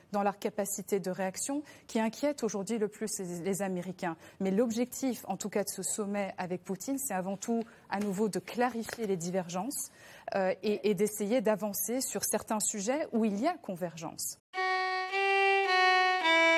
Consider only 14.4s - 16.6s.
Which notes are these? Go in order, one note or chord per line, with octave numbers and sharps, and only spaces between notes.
F#4
G4
F#4
E4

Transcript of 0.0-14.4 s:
dans leur capacité de réaction qui inquiète aujourd'hui le plus les Américains. Mais l'objectif, en tout cas, de ce sommet avec Poutine, c'est avant tout à nouveau de clarifier les divergences euh, et, d'essayer d'avancer sur certains sujets où il y a convergence.